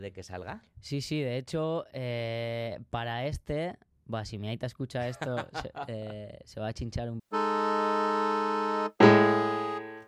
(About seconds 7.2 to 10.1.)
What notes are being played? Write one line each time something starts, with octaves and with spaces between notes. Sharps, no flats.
G#3 D#4 A4
A2 G#3 G#4